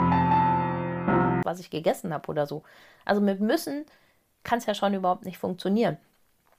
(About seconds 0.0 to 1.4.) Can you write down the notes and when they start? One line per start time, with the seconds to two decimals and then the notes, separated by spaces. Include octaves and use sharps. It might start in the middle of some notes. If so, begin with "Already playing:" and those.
Already playing: F2 C3 F3 B5
0.12 A5
0.31 A5
1.08 C2 C3 F3